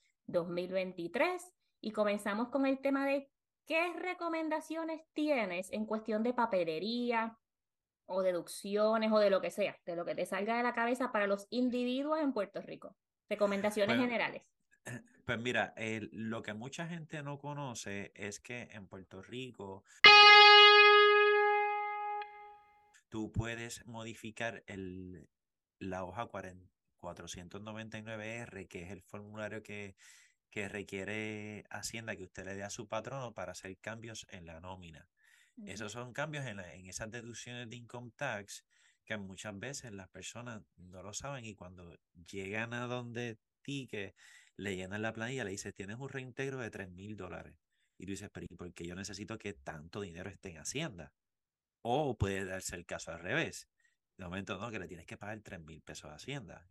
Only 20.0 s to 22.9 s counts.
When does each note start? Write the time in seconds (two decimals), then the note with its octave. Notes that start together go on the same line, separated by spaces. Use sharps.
20.06 G#4 G#5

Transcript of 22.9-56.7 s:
tú puedes modificar el, la hoja 499R, que es el formulario que, que requiere Hacienda que usted le dé a su patrono para hacer cambios en la nómina. Esos son cambios en, en esas deducciones de income tax que muchas veces las personas no lo saben y cuando llegan a donde ti, que le llenan la planilla, le dices, tienes un reintegro de 3 mil dólares. Y tú dices, pero ¿y por qué yo necesito que tanto dinero esté en Hacienda? O puede darse el caso al revés. De momento, no, que le tienes que pagar 3 mil pesos a Hacienda.